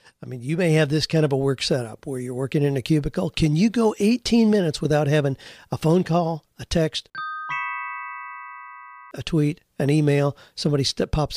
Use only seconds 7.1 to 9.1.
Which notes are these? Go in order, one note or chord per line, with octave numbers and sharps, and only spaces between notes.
D#6 G6
B5 C#6 B6 C#7 E7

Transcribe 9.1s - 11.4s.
a tweet, an email, somebody step, pops